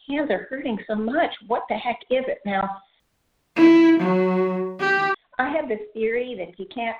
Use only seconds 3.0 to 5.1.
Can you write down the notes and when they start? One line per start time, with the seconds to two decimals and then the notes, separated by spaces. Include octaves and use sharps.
3.56 E4
4.00 F#3
4.80 G4